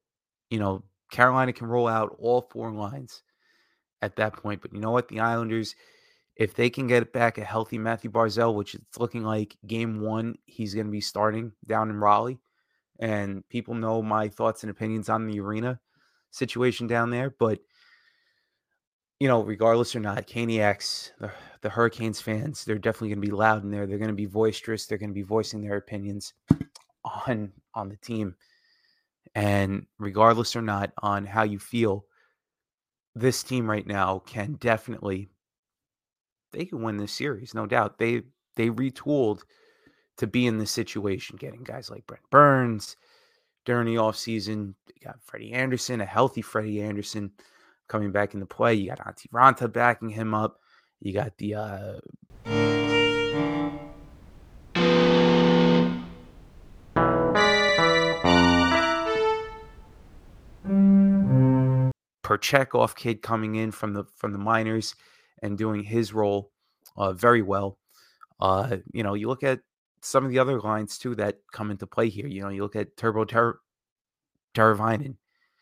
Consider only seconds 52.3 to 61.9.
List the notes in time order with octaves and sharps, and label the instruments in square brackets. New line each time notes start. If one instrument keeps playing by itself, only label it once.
[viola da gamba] A2 D3 A#4
A#4
D3 E3
[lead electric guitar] F3 B3
[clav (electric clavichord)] B1 E3
[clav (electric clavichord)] G#3 [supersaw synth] D5 B6
[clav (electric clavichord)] E3
[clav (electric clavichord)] F2 [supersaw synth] A#5 D6 F#6
[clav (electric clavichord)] E4 E5
[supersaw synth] A4
[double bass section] G3
C3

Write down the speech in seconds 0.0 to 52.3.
you know Carolina can roll out all four lines at that point. But you know what? The Islanders, if they can get back a healthy Mathew Barzal, which it's looking like game one, he's going to be starting down in Raleigh and people know my thoughts and opinions on the arena situation down there. But you know, regardless or not, Caniacs, the, the Hurricanes fans, they're definitely going to be loud in there. They're going to be boisterous. They're going to be voicing their opinions on on the team, and regardless or not on how you feel, this team right now can definitely they can win this series, no doubt. They they retooled to be in this situation, getting guys like Brent Burns during the offseason. You got Freddie Andersen, a healthy Freddie Andersen coming back into play. You got Antti Raanta backing him up. You got the uh